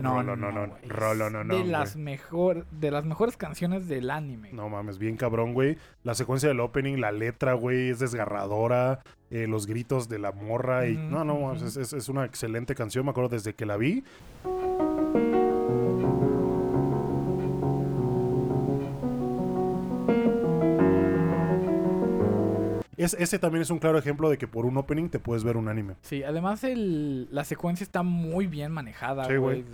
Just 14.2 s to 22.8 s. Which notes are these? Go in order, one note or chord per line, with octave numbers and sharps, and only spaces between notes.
F#4
F#4
D#4
D#4
A#3
F#4
F#4
B2
F#3
C#2
C#3
F#3
F#3
C#2
C#2
C#2
F#3
C#2
C#2
F#3
B2
F#3
C#2
C#2
C#3
C#3
B3
F#4
F#3
F#4
F#3
B3
A#3
A#3
E3
E4
F#2
E4
E3
E3
F#3
E4
F#3
A#3
G#2
E4
E4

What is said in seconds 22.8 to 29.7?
Es, ese también es un claro ejemplo de que por un opening te puedes ver un anime. Sí, además el, la secuencia está muy bien manejada, Sí, güey.